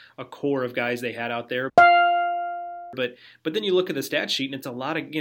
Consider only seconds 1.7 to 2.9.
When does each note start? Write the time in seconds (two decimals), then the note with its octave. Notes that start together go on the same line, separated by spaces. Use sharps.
1.78 F5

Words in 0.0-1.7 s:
a core of guys they had out there.